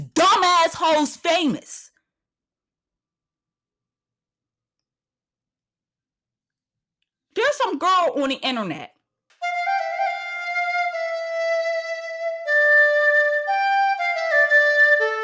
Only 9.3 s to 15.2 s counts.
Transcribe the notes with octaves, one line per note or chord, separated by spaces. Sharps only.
F5
F5
G5
E5
F5
G5
F5
E5
D5
G5
F5
E5
D5
D5
A4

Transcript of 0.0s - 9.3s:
dumb ass hoes famous. There's some girl on the internet.